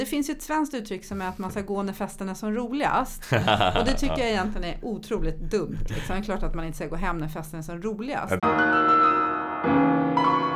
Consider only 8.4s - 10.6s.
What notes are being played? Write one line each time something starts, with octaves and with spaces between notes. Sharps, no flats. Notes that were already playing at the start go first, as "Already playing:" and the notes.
D#2 D#3 D#6
F#6
E6
E6
D#6
D#2 C#3 E3
B5
C#6